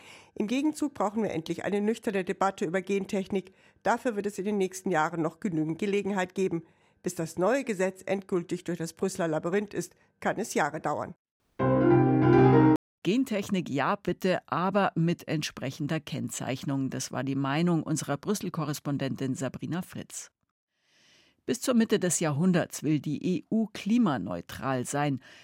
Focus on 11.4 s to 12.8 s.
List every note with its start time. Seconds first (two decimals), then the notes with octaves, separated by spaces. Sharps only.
11.59 C2 C5
11.75 D#3
11.81 F4
11.90 C3 G4
12.07 D#3
12.22 C2 F4
12.33 G4
12.38 C2
12.43 G#4
12.53 D#3 A#4